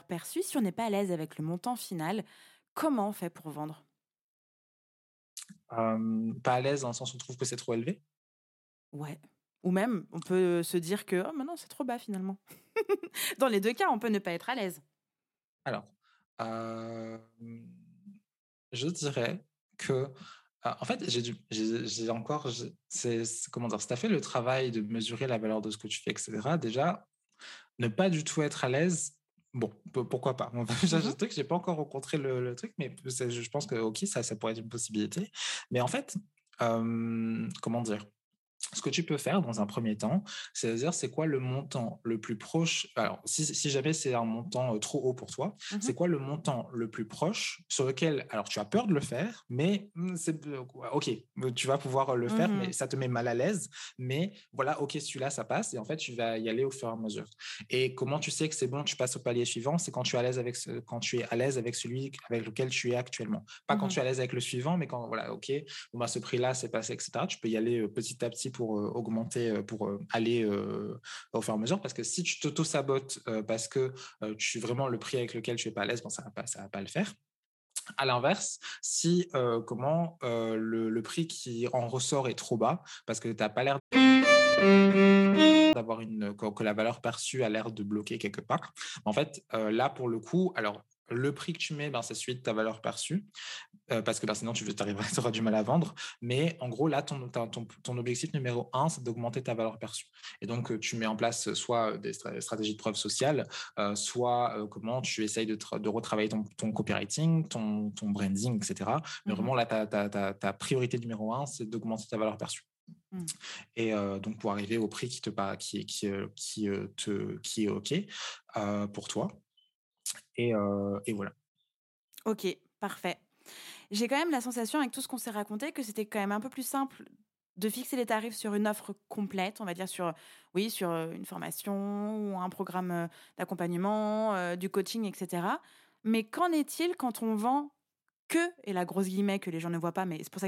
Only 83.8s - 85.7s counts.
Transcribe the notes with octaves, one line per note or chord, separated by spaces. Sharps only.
C4
D5
G3
G3
D#4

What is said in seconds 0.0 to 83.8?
perçue, si on n'est pas à l'aise avec le montant final, comment on fait pour vendre? Pas à l'aise dans le sens où on trouve que c'est trop élevé? Ouais. Ou même, on peut se dire que oh, non, c'est trop bas finalement. dans les deux cas, on peut ne pas être à l'aise. Alors, je dirais que, en fait, j'ai encore, c'est comment dire, si tu as fait le travail de mesurer la valeur de ce que tu fais, etc., déjà, ne pas du tout être à l'aise, bon, pourquoi pas? Je mmh truc, j'ai pas encore rencontré le, truc, mais je pense que ok, ça, ça pourrait être une possibilité. Mais en fait, comment dire ce que tu peux faire dans un premier temps, c'est à dire c'est quoi le montant le plus proche. Alors, si, jamais c'est un montant euh, trop haut pour toi, mmh c'est quoi le montant le plus proche sur lequel, alors tu as peur de le faire, mais mmh, c'est euh, ok, tu vas pouvoir le faire, mais mmh ça te met mal à l'aise. Mais voilà, ok, celui-là, ça passe, et en fait, tu vas y aller au fur et à mesure. Et comment tu sais que c'est bon, tu passes au palier suivant, c'est quand tu es à l'aise avec ce, quand tu es à l'aise avec celui avec lequel tu es actuellement. Pas quand tu es à l'aise avec le suivant, mais quand voilà, ok, bon, bah, ce prix-là, c'est passé, etc. Tu peux y aller euh, petit à petit euh, augmenter, euh, pour aller au fur et à mesure. Parce que si tu t'auto-sabotes parce que tu vraiment le prix avec lequel tu es pas à l'aise, bon, ça va pas, ça va pas le faire. À l'inverse, si comment le, prix qui en ressort est trop bas, parce que tu n'as pas l'air